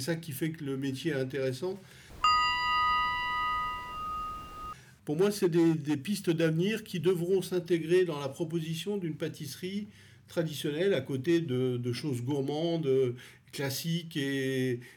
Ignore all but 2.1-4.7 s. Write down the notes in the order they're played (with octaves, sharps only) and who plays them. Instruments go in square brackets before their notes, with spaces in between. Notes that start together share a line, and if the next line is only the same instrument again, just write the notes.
[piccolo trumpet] B5 [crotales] D#6